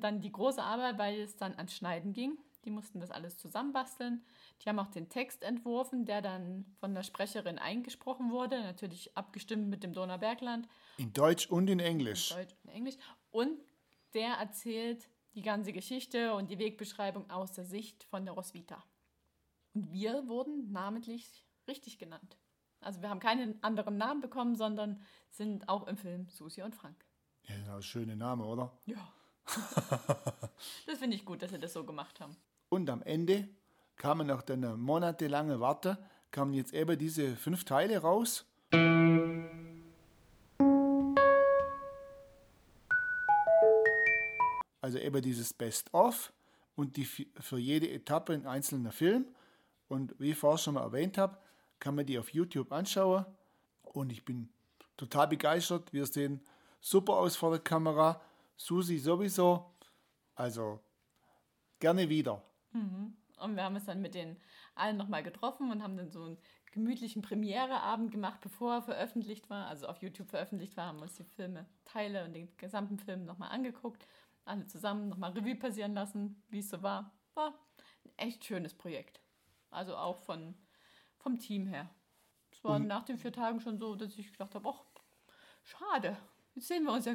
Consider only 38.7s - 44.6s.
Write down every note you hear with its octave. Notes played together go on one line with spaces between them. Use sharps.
E3
C#4
C#5
F#6
G#5
E5
A4
A#6
D7
B5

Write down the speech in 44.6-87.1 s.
also eben dieses Best-of und die für jede Etappe ein einzelner Film. Und wie ich vorher schon mal erwähnt habe, kann man die auf YouTube anschauen. Und ich bin total begeistert. Wir sehen super aus vor der Kamera. Susi sowieso. Also gerne wieder. Und wir haben uns dann mit den allen nochmal getroffen und haben dann so einen gemütlichen Premiereabend gemacht, bevor er veröffentlicht war, also auf YouTube veröffentlicht war, haben uns die Filme, Teile und den gesamten Film nochmal angeguckt, alle zusammen nochmal Revue passieren lassen, wie es so war. War ein echt schönes Projekt. Also auch von, vom Team her. Es war nach den vier Tagen schon so, dass ich gedacht habe, ach, schade, jetzt sehen wir uns ja